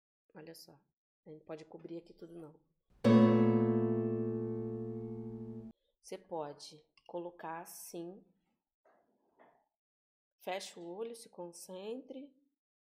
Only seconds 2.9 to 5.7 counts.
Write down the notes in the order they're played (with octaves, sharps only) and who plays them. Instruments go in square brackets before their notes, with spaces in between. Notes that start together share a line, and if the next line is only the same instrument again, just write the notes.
[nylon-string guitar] A#2 A3 B3 C#5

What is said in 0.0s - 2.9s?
Olha só. A gente pode cobrir aqui tudo, não.